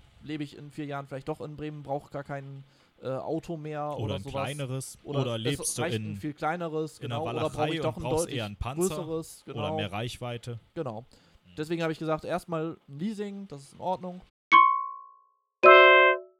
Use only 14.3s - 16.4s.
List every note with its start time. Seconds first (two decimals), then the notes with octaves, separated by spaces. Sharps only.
14.52 C6 C#6 C#7
15.63 F#4 C5 D5 E5 E6 D#7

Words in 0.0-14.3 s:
lebe ich in vier Jahren vielleicht doch in Bremen, brauche gar kein äh, Auto mehr oder, Oder ein sowas. kleineres. Oder, es lebst du reicht ein in, viel kleineres, in einer genau, oder brauche ich doch ein deutlich eher einen Panzer größeres, genau. oder mehr Reichweite. Genau. Deswegen habe ich gesagt, erstmal ein Leasing, das ist in Ordnung.